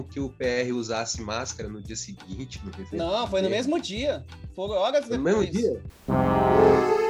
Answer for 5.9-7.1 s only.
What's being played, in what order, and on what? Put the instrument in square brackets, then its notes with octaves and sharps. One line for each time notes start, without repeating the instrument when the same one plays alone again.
[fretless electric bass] F1 C2 [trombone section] G#2 C3
[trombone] F#4 [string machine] G#4 A4